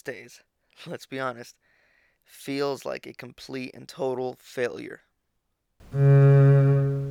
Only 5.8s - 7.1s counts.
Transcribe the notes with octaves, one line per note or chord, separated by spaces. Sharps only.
C#3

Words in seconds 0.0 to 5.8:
days, let's be honest, feels like a complete and total failure.